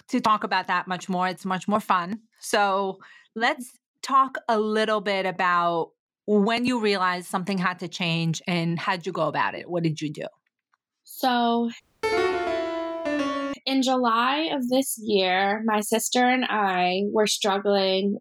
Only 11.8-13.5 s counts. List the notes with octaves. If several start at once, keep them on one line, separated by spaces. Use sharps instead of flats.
A4
F4
F#4
F4
E4
D4
C#4